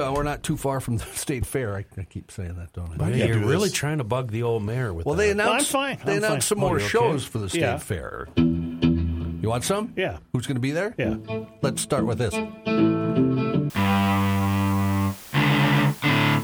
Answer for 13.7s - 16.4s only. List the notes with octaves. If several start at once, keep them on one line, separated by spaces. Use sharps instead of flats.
G2
C#2 D3
A2 D3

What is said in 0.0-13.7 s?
uh, we're not too far from the state fair. I, I keep saying that, don't I? Yeah, you're do really this. trying to bug the old mayor with Well, that. they announced I'm fine. they I'm announced fine. some Oh, more you okay? shows for the state Yeah. fair. You want some? Yeah. Who's going to be there? Yeah. Let's start with this. Are